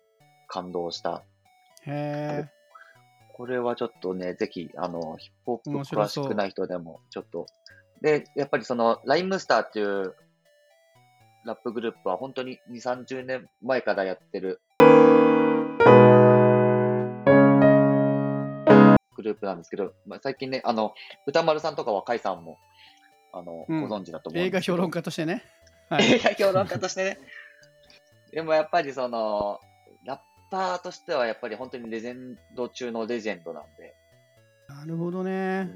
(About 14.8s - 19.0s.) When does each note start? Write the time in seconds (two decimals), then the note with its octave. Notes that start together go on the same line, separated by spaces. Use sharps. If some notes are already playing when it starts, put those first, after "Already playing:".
Already playing: D#3 A#3 C#4 B4
15.80 A#4
15.86 B2 G#3 D#4 B4
17.26 C#3 G#3 C#4 C#5
17.62 D#5
18.67 C#3 G#3 B3 D#4